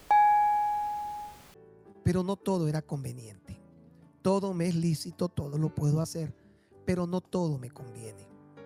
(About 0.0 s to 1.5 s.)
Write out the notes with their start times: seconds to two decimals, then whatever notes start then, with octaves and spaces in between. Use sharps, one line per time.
0.11 G#5